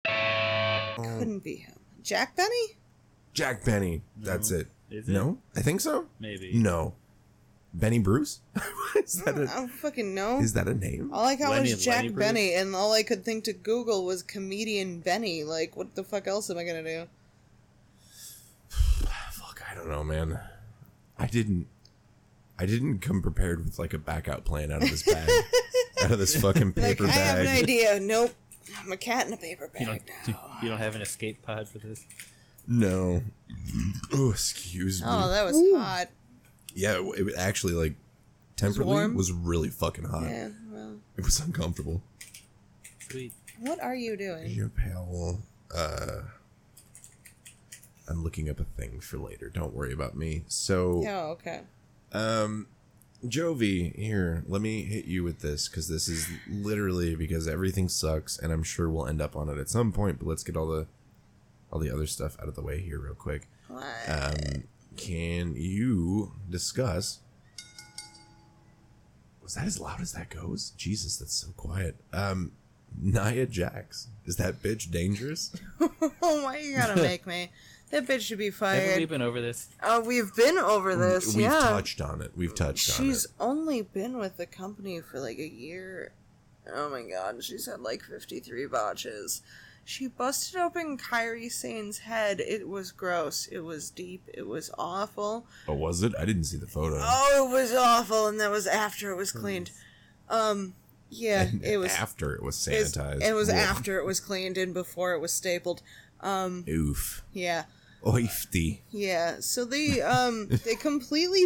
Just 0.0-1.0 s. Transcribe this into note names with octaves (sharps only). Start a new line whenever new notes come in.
C#5 E5